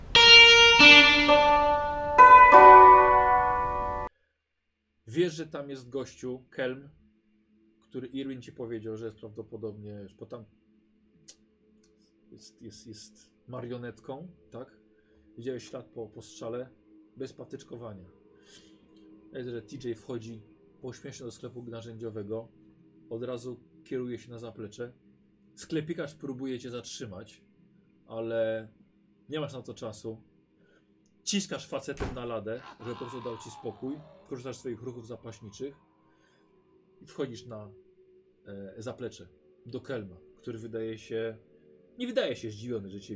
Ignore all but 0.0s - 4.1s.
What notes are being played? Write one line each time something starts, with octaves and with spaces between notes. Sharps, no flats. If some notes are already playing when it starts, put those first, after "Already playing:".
A#4
D4
D4
B4
D4 F#4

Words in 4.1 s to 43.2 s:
Wiesz, że tam jest gościu, Kelm, który Irwin ci powiedział, że jest prawdopodobnie, bo tam jest, jest, jest marionetką, tak? Widziałeś ślad po, po strzale, bez patyczkowania. Jest, że TJ wchodzi pośmiesznie do sklepu narzędziowego, od razu kieruje się na zaplecze. Sklepikarz próbuje cię zatrzymać, ale nie masz na to czasu. Ciskasz facetem na ladę, żeby po prostu dał ci spokój. Korzystasz z swoich ruchów zapaśniczych i wchodzisz na e, zaplecze do Kelma, który wydaje się. Nie wydaje się zdziwiony, że cię